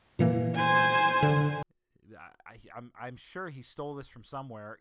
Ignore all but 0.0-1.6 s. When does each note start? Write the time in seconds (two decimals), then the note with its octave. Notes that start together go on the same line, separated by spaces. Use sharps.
0.19 A#2 E3 A#3
0.56 C5 G#5
1.22 D3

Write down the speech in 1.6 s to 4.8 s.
I, I'm I'm sure he stole this from somewhere.